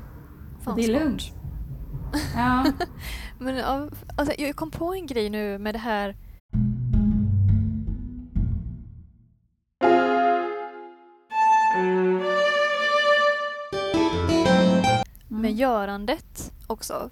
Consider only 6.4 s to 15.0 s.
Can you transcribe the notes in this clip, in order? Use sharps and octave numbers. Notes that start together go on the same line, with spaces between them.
B2 G#3
G#3
G2
D2
B3
A#1 E2
C4 F4 G#4
A5
F#3
D5
D5
G4 D5
E4 G#4 A4
F2
C#4 E4 F#4
G#2 F#3 A3 C4 C5 G5
A#2 G5